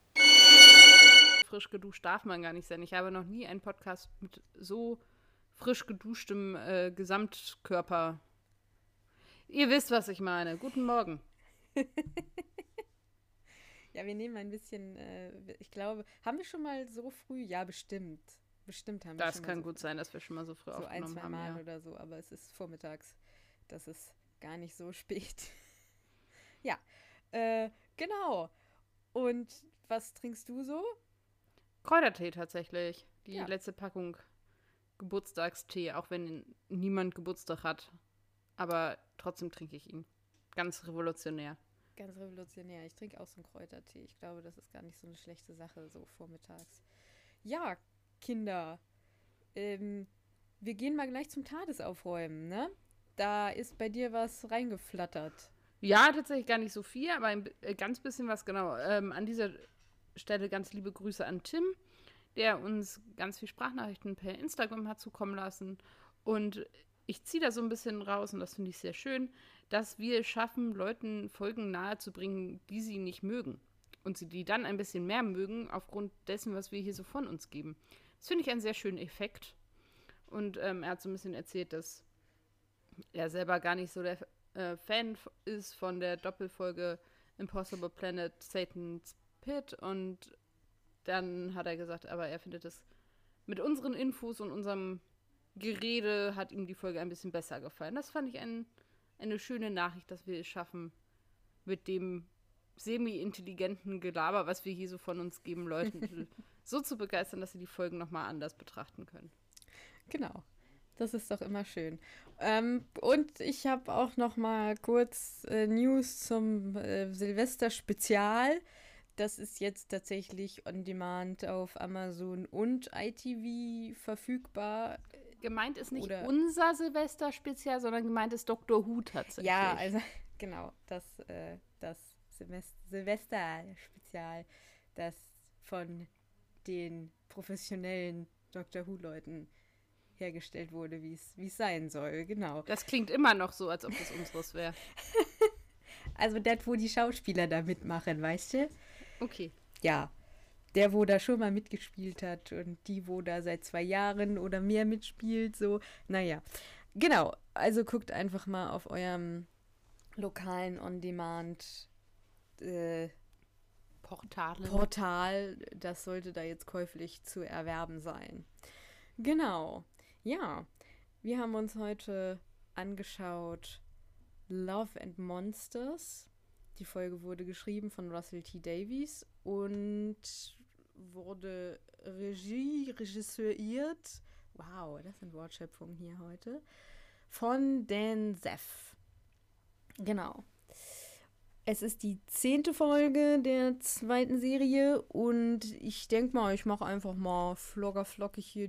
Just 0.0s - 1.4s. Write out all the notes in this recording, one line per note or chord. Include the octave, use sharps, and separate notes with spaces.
F#6 C#7